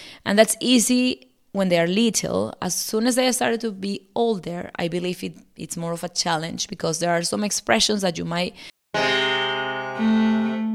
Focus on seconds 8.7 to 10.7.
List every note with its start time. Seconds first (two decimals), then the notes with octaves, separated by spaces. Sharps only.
8.94 C3 G#3
9.97 A3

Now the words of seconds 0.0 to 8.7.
and that's easy when they are little. As soon as they started to be older, I believe it, it's more of a challenge because there are some expressions that you might